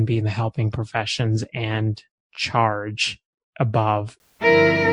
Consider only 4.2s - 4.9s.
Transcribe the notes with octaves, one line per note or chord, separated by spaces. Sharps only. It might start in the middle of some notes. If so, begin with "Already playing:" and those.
G2 D3 F3 C4 E4 A#4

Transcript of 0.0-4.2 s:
be in the helping professions and charge above